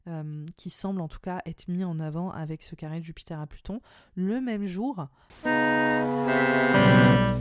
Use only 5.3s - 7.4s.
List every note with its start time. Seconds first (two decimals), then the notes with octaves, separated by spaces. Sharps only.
5.45 C#3 B3 D#4
6.26 C3 E5
6.74 B1 C#3 G3 B3